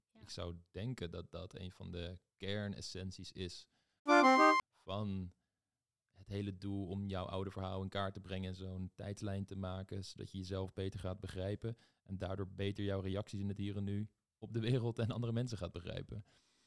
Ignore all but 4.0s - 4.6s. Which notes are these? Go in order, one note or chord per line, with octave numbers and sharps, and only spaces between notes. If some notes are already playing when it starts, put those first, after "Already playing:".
D4 F4 D6
C4 C6
D#4 G4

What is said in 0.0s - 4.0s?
Ja. ik zou denken dat dat een van de kernessenties is